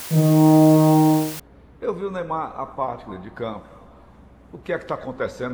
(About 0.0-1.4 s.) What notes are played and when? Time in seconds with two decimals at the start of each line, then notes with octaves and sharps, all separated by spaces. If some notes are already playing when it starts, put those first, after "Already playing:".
0.12 D#3